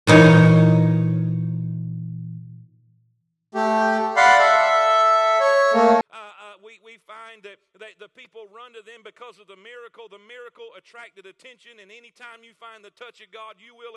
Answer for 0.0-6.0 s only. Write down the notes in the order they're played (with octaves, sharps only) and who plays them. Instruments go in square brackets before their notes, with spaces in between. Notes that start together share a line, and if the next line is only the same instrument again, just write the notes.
[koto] A#2 E3 D#4 C#5
[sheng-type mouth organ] A3 G4
D5 F5 F#5 B5 C6
A4 E5
C#5
A3 A#3